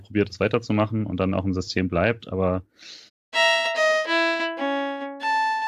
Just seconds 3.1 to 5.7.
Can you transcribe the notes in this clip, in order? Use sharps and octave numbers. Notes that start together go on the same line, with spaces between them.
E5 A#5
D#5
E4
C#4
A5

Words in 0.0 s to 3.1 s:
probiert, es weiterzumachen und dann auch im System bleibt, aber